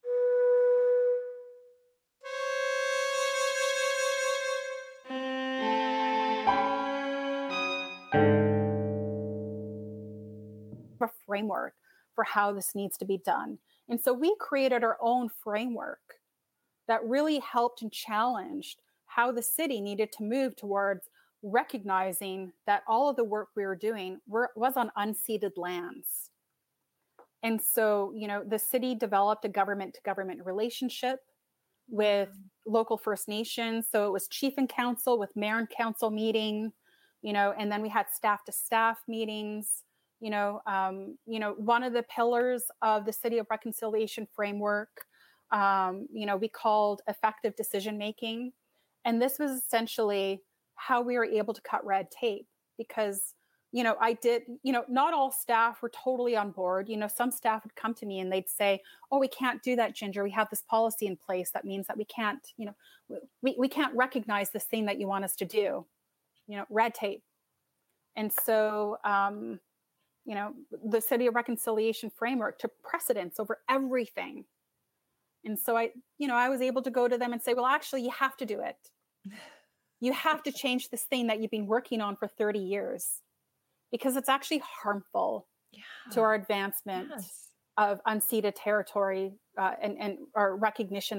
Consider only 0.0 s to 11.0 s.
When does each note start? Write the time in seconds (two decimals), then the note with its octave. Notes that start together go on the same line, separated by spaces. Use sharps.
0.05 B4
2.24 C5 C#5
5.06 C4
5.59 A3 A4
6.47 C#4 G5 B5
7.50 F#3 D#6
8.12 G#2 D3 G5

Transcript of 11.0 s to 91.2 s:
a framework for how this needs to be done. And so we created our own framework that really helped and challenged how the city needed to move towards recognizing that all of the work we were doing were, was on unceded lands and so, you know, the city developed a government to government relationship with local First Nations. So it was chief and council with mayor and council meeting, you know, and then we had staff to staff meetings. You know, um, you know, one of the pillars of the City of Reconciliation framework, um, you know, we called effective decision making, and this was essentially how we were able to cut red tape because you know, I did, you know, not all staff were totally on board. You know, some staff would come to me and they'd say, Oh, we can't do that, Ginger. We have this policy in place that means that we can't, you know, we, we can't recognize this thing that you want us to do, you know, red tape. And so, um, you know, the City of Reconciliation framework took precedence over everything. And so I, you know, I was able to go to them and say, well, actually, you have to do it. You have to change this thing that you've been working on for 30 years because it's actually harmful yeah. to our advancement yes. of unceded territory uh, and, and our recognition